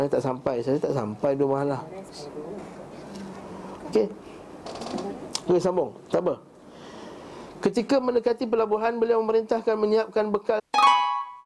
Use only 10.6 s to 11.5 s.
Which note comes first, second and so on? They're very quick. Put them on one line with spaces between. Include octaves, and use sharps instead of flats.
G#5 D#6 C#6 B5